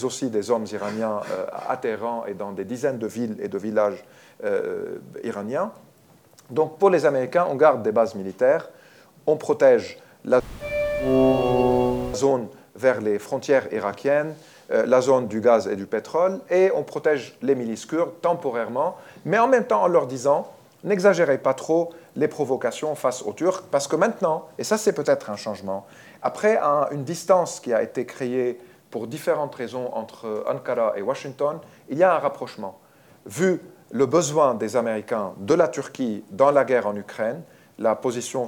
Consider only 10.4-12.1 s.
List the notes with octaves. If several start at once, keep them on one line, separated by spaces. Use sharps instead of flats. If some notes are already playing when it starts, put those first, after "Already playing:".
D5
C3 C#5
B2